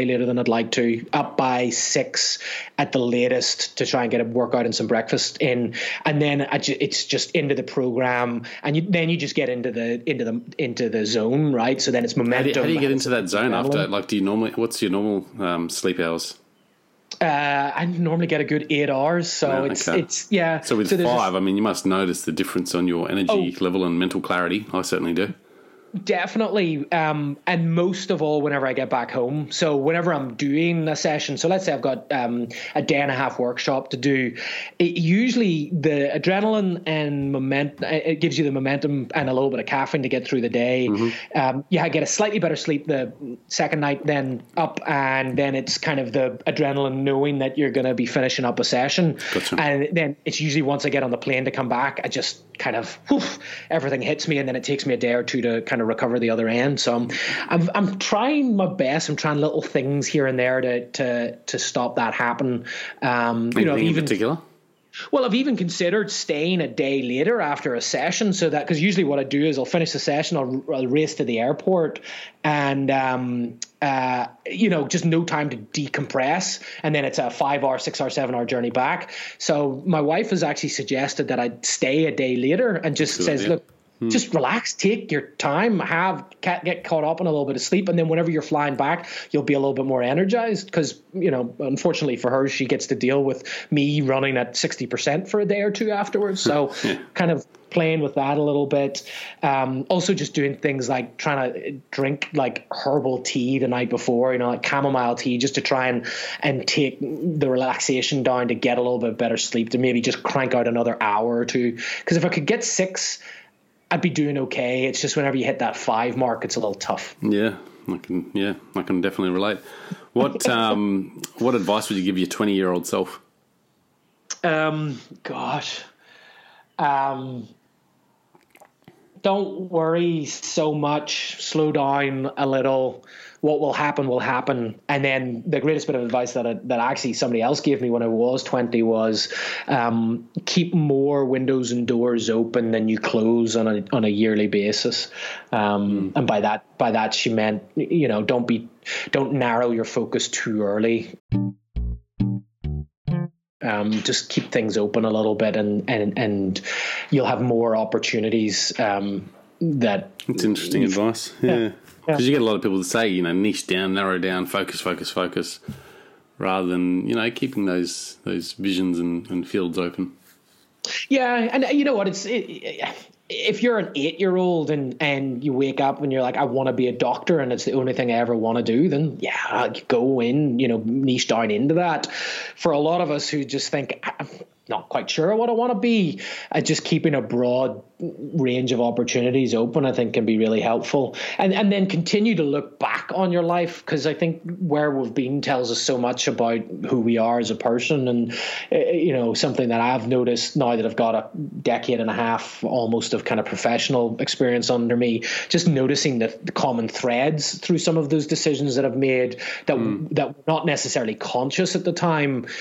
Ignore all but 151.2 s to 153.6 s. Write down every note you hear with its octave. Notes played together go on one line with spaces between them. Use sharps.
A#2 G3 D4
A#1
A#2 G3 D4
D2
D3 F3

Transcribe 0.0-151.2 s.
later than i'd like to up by 6 at the latest to try and get a workout and some breakfast in and then it's just into the program and you, then you just get into the into the into the zone right so then it's momentum how do, how do you get into that zone after like do you normally what's your normal um, sleep hours uh, I normally get a good eight hours, so yeah, it's okay. it's yeah. So with so five, I mean, you must notice the difference on your energy oh, level and mental clarity. I certainly do. Definitely, um, and most of all, whenever I get back home. So whenever I'm doing a session, so let's say I've got um, a day and a half workshop to do, it usually the adrenaline and momentum it gives you the momentum and a little bit of caffeine to get through the day. Mm-hmm. Um, yeah, get a slightly better sleep the second night, then up, and then it's kind of the adrenaline knowing that you're going to be finishing up a session, gotcha. and then it's usually once I get on the plane to come back, I just kind of whew, everything hits me, and then it takes me a day or two to kind of recover the other end. So I'm, I'm, I'm trying my best. I'm trying little things here and there to to to stop that happen. Um, you know, even particular. Well, I've even considered staying a day later after a session, so that because usually what I do is I'll finish the session, I'll, I'll race to the airport, and um, uh, you know, just no time to decompress, and then it's a five-hour, six-hour, seven-hour journey back. So my wife has actually suggested that I stay a day later and just says, "Look, Hmm. Just relax, take your time, have get caught up in a little bit of sleep, and then whenever you're flying back, you'll be a little bit more energized. Because you know, unfortunately for her, she gets to deal with me running at sixty percent for a day or two afterwards. So, yeah. kind of playing with that a little bit. Um, also, just doing things like trying to drink like herbal tea the night before, you know, like chamomile tea, just to try and and take the relaxation down to get a little bit better sleep. To maybe just crank out another hour or two. Because if I could get six I'd be doing okay. It's just whenever you hit that five mark, it's a little tough. Yeah, I can. Yeah, I can definitely relate. What um, what advice would you give your twenty year old self? Um, gosh, um, don't worry so much. Slow down a little what will happen will happen. And then the greatest bit of advice that I, that actually somebody else gave me when I was 20 was um, keep more windows and doors open than you close on a on a yearly basis. Um, mm. And by that by that she meant you know don't be don't narrow your focus too early.